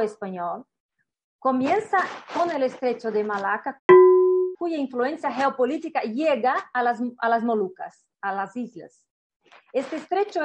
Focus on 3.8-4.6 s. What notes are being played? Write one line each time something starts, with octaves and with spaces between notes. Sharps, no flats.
F#4